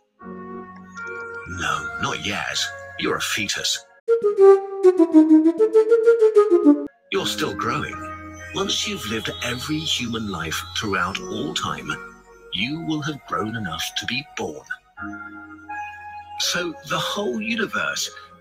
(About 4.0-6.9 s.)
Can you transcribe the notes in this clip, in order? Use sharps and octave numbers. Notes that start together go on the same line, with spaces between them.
A#4
G#4
G4
F#4
E4
D#4
D#4
E4
A4
A4
A#4
A#4
A4
G#4
F4
D4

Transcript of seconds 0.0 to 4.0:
No, not yet. You're a fetus.